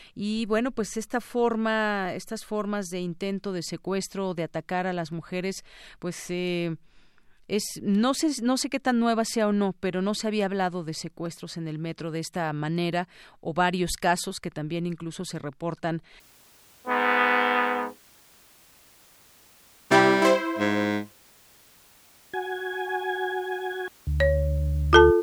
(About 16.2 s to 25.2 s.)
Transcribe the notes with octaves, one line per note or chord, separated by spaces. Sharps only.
G#2 B3
C3 G3 E4 G4
E4 C5
G#2
F#4 G#5
D2
C#5
F4 A4 A5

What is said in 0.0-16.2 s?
Y bueno, pues esta forma, estas formas de intento de secuestro, de atacar a las mujeres, pues eh, es no sé no sé qué tan nueva sea o no, pero no se había hablado de secuestros en el metro de esta manera o varios casos que también incluso se reportan